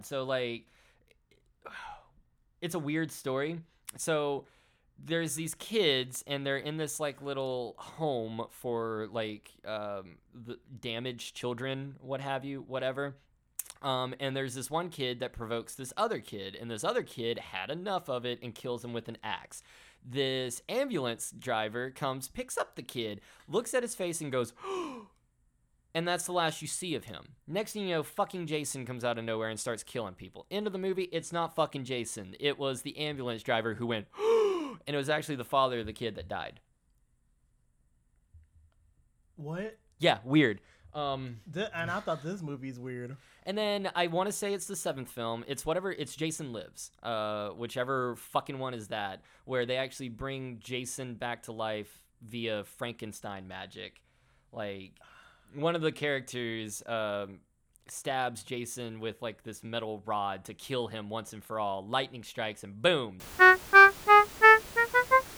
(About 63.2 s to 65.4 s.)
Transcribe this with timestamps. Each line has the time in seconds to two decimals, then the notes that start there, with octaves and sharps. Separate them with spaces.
63.40 F#4
63.74 G4
64.09 G#4
64.43 A4
64.77 A#4
64.95 B4
65.12 C5